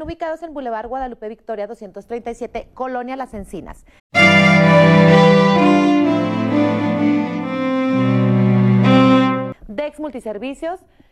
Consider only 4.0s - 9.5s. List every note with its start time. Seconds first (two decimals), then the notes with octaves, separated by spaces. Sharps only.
4.15 G2 E3 G3 D5 F5
4.62 B4 D5
5.09 G4 B4
5.56 D4 F4
6.02 A2 F3 A3 C4 E4
6.50 B3 D4
6.96 B3 D4
7.44 C4
7.90 B2 G3
8.84 C4